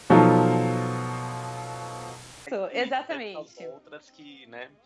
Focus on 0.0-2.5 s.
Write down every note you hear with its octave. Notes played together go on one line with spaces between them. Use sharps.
B2 F3 F#3 D#4 F4 A4